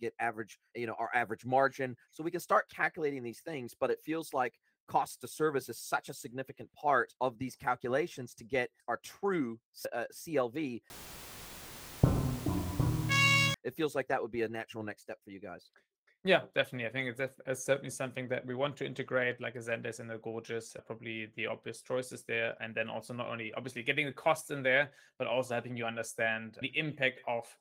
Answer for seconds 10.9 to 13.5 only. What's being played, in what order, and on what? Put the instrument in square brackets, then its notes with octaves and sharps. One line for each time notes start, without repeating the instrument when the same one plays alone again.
[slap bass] B2
F2 D4
A#2 D#3
[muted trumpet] C#5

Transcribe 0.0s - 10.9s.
get average, you know, our average margin. So we can start calculating these things, but it feels like cost to service is such a significant part of these calculations to get our true uh, CLV.